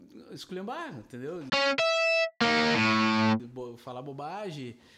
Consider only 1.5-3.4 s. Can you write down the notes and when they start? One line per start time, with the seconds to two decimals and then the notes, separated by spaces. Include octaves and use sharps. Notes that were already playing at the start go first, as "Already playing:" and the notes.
1.53 C#4
1.79 E5
2.41 A#3 D#4
2.75 A2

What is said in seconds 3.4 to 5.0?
Bo- Falar bobagem